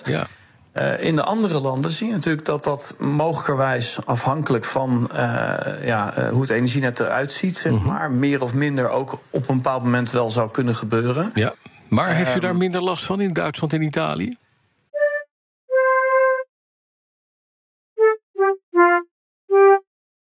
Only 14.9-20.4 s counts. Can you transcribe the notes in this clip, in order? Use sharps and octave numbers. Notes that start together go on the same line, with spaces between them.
D5
C5
A4
G4
F4
G4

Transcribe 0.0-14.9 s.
Ja. Uh, in de andere landen zie je natuurlijk dat dat mogelijkerwijs afhankelijk van uh, ja, uh, hoe het energienet eruit ziet, zeg maar, meer of minder ook op een bepaald moment wel zou kunnen gebeuren. Ja, maar heeft u daar minder last van in Duitsland en Italië?